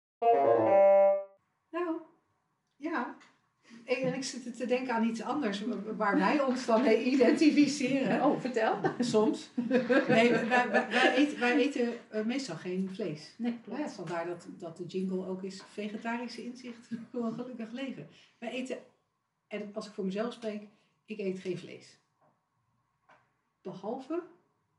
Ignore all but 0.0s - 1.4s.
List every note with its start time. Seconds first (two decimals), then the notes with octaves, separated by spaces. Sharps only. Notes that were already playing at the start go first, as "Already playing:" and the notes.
0.22 A#3
0.33 C#3
0.44 A#2
0.55 A2
0.66 G3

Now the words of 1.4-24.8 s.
nou, ja. En en ik zit te denken aan iets anders waar wij ons dan mee identificeren. Oh, vertel. Soms. Nee, wij, wij, wij eten, wij eten eh, meestal geen vlees. Nee, Ja, vandaar dat, dat de jingle ook is vegetarische inzicht voor een gelukkig leven. Wij eten, en als ik voor mezelf spreek, ik eet geen vlees. Behalve